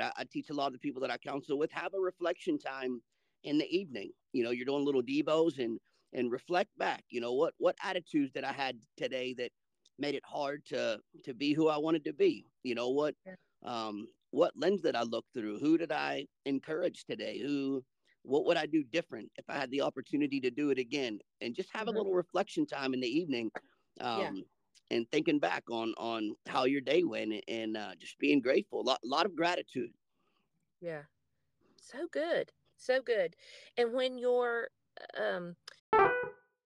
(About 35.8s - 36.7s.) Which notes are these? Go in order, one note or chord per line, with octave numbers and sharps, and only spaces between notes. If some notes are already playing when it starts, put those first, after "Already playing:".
A4
G4
B4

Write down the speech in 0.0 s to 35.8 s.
I, I, teach a lot of the people that I counsel with have a reflection time in the evening. You know, you're doing little devos and and reflect back. You know what what attitudes that I had today that made it hard to to be who I wanted to be. You know what um, what lens did I look through? Who did I encourage today? Who, what would I do different if I had the opportunity to do it again? And just have mm-hmm. a little reflection time in the evening, um, yeah. and thinking back on on how your day went, and uh, just being grateful. A lot, lot of gratitude. Yeah, so good, so good. And when your um,